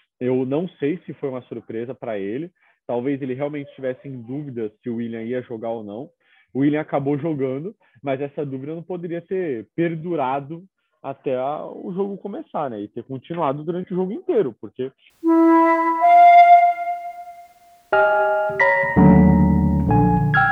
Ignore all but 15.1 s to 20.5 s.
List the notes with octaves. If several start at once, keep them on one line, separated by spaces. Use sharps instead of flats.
E4
F5
G4 D#5 G#5 F6
C#5 A#5 B5 A#6 B6
D#2 D3 F#3 A3 C#4 A#5
A#1 D3 G#5
G5 E6 F6 G#6